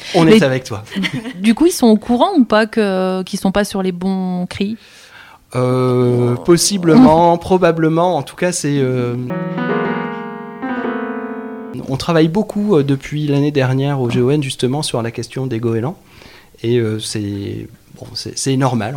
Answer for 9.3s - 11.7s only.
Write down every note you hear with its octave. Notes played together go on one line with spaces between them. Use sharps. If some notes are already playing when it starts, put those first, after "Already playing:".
Already playing: E3 F#3
B3
G#3 A#3
G#3 A#3
C4
B3
A#3
A3 B3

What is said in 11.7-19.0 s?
on travaille beaucoup euh, depuis l'année dernière au GON justement sur la question des goélands. Et euh, c'est bon, c'est normal.